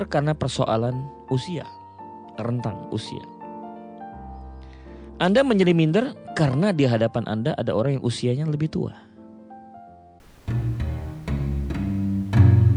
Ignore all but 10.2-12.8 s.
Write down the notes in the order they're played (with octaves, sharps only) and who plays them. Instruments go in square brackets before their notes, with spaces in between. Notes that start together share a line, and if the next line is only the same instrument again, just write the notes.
[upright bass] B1 A#2
D#2
C#2
G2 F4
F#2 A#2